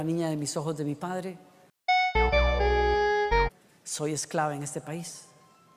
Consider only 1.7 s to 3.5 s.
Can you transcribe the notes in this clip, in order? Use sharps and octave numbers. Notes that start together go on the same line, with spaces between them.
F#5
A#1 A4
B1 D5
G#4
F#1 A#4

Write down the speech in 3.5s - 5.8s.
Soy esclava en este país.